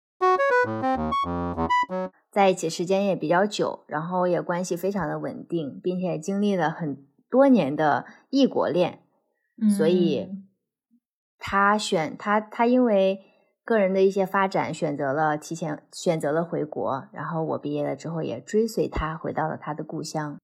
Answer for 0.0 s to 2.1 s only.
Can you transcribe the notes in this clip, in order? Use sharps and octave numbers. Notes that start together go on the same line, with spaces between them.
F#4
C#5
B4
A2
C4
D#2
C#6
F2
E2
B5
F#3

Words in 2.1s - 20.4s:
在一起时间也比较久，然后也关系非常的稳定，并且经历了很多年的异国恋，所以他选他，他因为。个人的一些发展，选择了提前选择了回国，然后我毕业了之后也追随他回到了他的故乡。